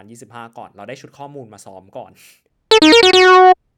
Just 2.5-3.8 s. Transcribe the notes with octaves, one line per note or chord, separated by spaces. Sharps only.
A4
D#4
A#4
F#4
F#4